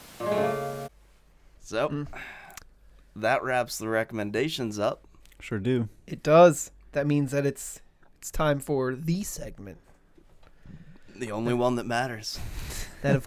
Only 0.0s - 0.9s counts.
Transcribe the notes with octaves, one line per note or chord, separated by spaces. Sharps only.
A#2
G#3
A3
C#3
A#3